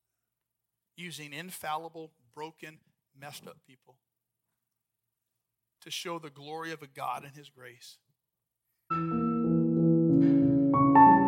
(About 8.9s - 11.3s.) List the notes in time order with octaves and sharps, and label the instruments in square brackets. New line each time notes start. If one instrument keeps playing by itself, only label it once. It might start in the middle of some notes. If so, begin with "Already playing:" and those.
Already playing: [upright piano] E3 [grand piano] E6
[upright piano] A#3
E3
E3
C#3
C#3
[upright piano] C#3 [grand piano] C#6
[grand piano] A5
[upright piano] G3